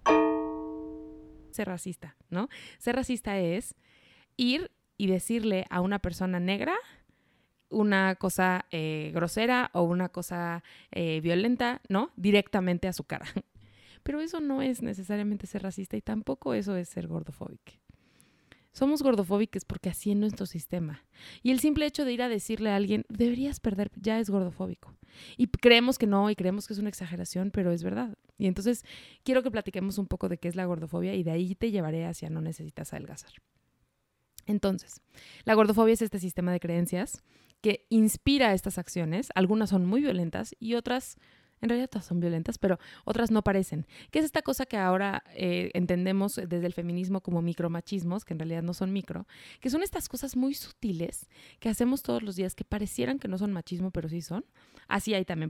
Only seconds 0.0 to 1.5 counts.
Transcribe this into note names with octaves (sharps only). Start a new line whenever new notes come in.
D#4 A4 E5 A5 A#5 C#6